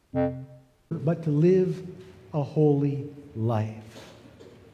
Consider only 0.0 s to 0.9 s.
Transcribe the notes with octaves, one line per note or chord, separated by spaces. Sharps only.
F2 C3